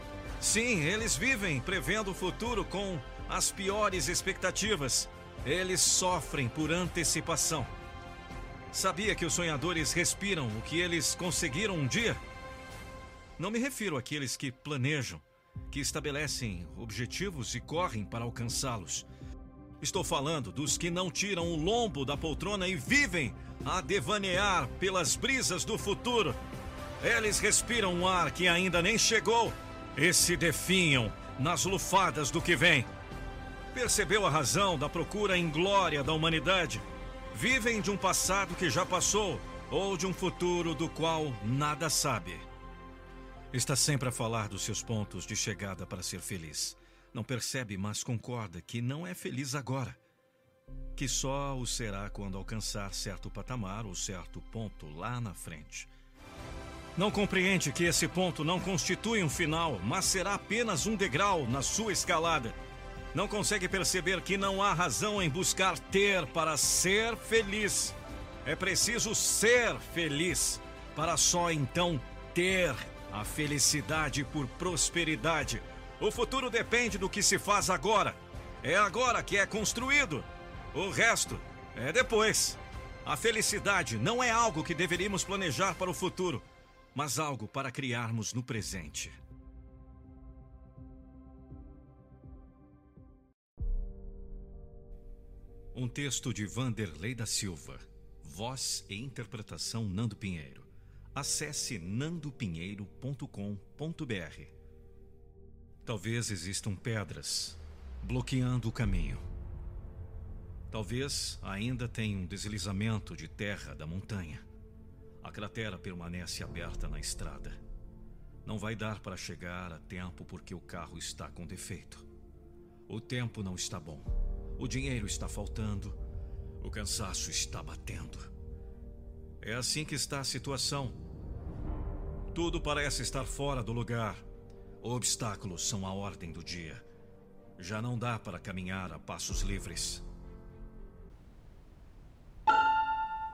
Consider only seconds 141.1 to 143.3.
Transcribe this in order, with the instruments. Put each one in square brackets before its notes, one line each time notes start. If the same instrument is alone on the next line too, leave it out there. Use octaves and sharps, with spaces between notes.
[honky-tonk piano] A5 F6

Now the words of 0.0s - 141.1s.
Sim, eles vivem prevendo o futuro com as piores expectativas. Eles sofrem por antecipação. Sabia que os sonhadores respiram o que eles conseguiram um dia? Não me refiro àqueles que planejam, que estabelecem objetivos e correm para alcançá-los. Estou falando dos que não tiram o lombo da poltrona e vivem a devanear pelas brisas do futuro. Eles respiram um ar que ainda nem chegou e se definham nas lufadas do que vem. Percebeu a razão da procura em glória da humanidade? Vivem de um passado que já passou ou de um futuro do qual nada sabe. Está sempre a falar dos seus pontos de chegada para ser feliz. Não percebe, mas concorda que não é feliz agora. Que só o será quando alcançar certo patamar ou certo ponto lá na frente. Não compreende que esse ponto não constitui um final, mas será apenas um degrau na sua escalada. Não consegue perceber que não há razão em buscar ter para ser feliz. É preciso ser feliz para só então ter a felicidade por prosperidade o futuro depende do que se faz agora. É agora que é construído. O resto é depois. A felicidade não é algo que deveríamos planejar para o futuro, mas algo para criarmos no presente. Um texto de Vanderlei da Silva. Voz e interpretação Nando Pinheiro. Acesse nandopinheiro.com.br. Talvez existam pedras bloqueando o caminho. Talvez ainda tenha um deslizamento de terra da montanha. A cratera permanece aberta na estrada. Não vai dar para chegar a tempo porque o carro está com defeito. O tempo não está bom. O dinheiro está faltando. O cansaço está batendo. É assim que está a situação. Tudo parece estar fora do lugar. Obstáculos são a ordem do dia. Já não dá para caminhar a passos livres.